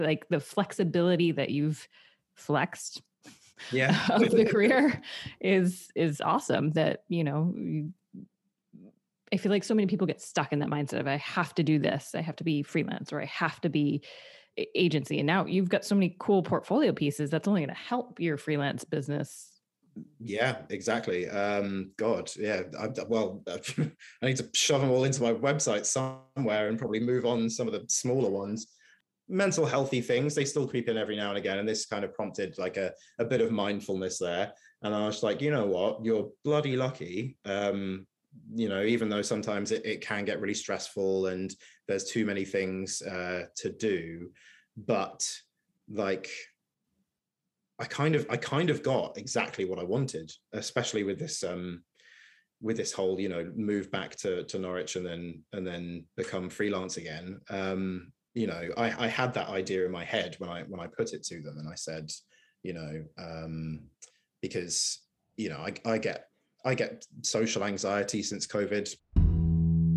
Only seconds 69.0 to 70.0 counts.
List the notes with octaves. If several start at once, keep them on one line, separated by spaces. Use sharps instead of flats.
E2